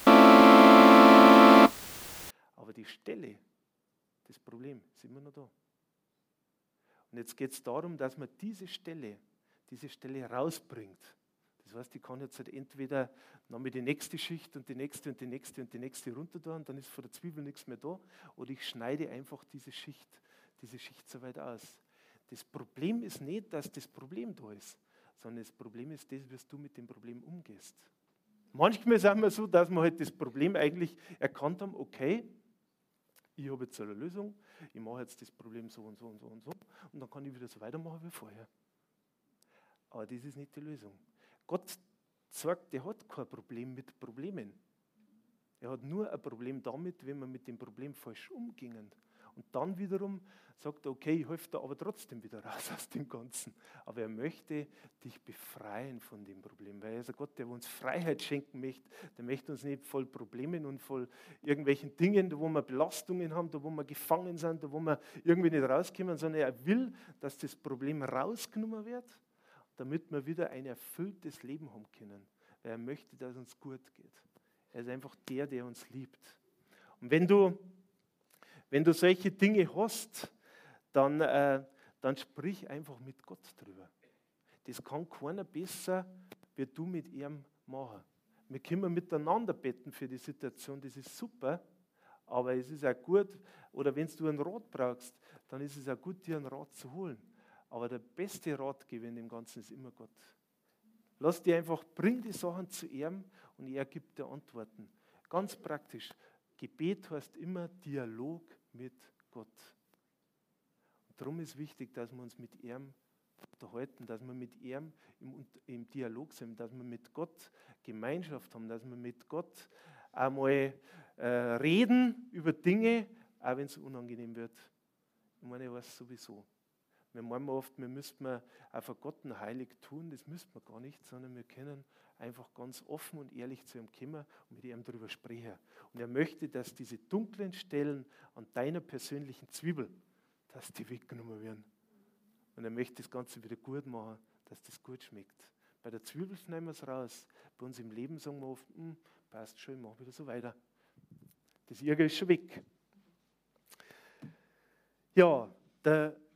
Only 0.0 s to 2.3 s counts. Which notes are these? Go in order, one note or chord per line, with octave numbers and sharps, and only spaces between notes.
A3 C4 C#4 E4 F4 D5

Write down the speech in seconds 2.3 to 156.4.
Aber die Stelle, das Problem, ist immer noch da. Und jetzt geht es darum, dass man diese Stelle, diese Stelle rausbringt. Das heißt, ich kann jetzt halt entweder nochmal die nächste Schicht und die nächste und die nächste und die nächste runter tun, dann ist von der Zwiebel nichts mehr da. Oder ich schneide einfach diese Schicht, diese Schicht so weit aus. Das Problem ist nicht, dass das Problem da ist, sondern das Problem ist das, wie du mit dem Problem umgehst. Manchmal sagen wir so, dass wir halt das Problem eigentlich erkannt haben, okay, ich habe jetzt eine Lösung, ich mache jetzt das Problem so und so und so und so und dann kann ich wieder so weitermachen wie vorher. Aber das ist nicht die Lösung. Gott sagt, er hat kein Problem mit Problemen. Er hat nur ein Problem damit, wenn wir mit dem Problem falsch umgingen. Und dann wiederum sagt er, okay, ich helfe da aber trotzdem wieder raus aus dem Ganzen. Aber er möchte dich befreien von dem Problem, weil er ist ein Gott, der uns Freiheit schenken möchte. Der möchte uns nicht voll Problemen und voll irgendwelchen Dingen, wo wir Belastungen haben, da wo wir gefangen sind, da wo wir irgendwie nicht rauskommen, sondern er will, dass das Problem rausgenommen wird damit wir wieder ein erfülltes Leben haben können. Weil er möchte, dass es uns gut geht. Er ist einfach der, der uns liebt. Und wenn du, wenn du solche Dinge hast, dann, äh, dann sprich einfach mit Gott drüber. Das kann keiner besser, wie du mit ihm machen. Wir können miteinander beten für die Situation, das ist super, aber es ist auch gut, oder wenn du einen Rat brauchst, dann ist es auch gut, dir einen Rat zu holen. Aber der beste Ratgeber in dem Ganzen ist immer Gott. Lass dir einfach, bring die Sachen zu ihm und er gibt dir Antworten. Ganz praktisch. Gebet heißt immer Dialog mit Gott. Darum ist wichtig, dass wir uns mit ihm unterhalten, dass wir mit ihm im, im Dialog sind, dass wir mit Gott Gemeinschaft haben, dass wir mit Gott einmal äh, reden über Dinge, auch wenn es unangenehm wird. Ich meine, ich weiß sowieso. Wir meinen oft, wir müssten einfach Gott ein heilig tun, das müssten wir gar nicht, sondern wir können einfach ganz offen und ehrlich zu ihm kommen und mit ihm darüber sprechen. Und er möchte, dass diese dunklen Stellen an deiner persönlichen Zwiebel, dass die weggenommen werden. Und er möchte das Ganze wieder gut machen, dass das gut schmeckt. Bei der Zwiebel nehmen wir es raus. Bei uns im Leben sagen wir oft, hm, passt schon, ich mache wieder so weiter. Das Ärger ist schon weg. Ja, der